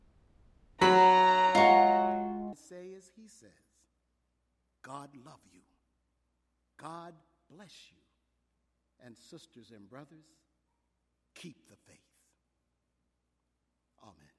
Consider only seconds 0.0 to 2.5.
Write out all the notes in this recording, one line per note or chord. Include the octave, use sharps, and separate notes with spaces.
F#3 A#5 B5
G#3 F4 F#5 C#6